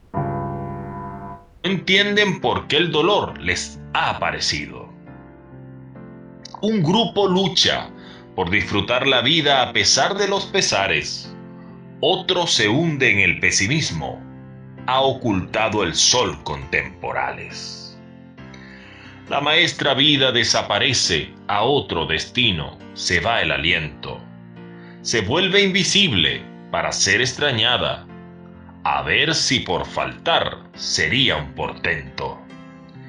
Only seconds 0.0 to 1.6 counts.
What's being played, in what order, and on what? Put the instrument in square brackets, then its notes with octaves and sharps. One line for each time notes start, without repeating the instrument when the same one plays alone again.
[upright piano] C#2 G2